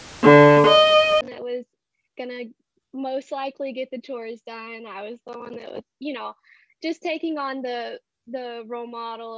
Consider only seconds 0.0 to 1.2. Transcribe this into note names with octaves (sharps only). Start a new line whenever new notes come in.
D3
D#5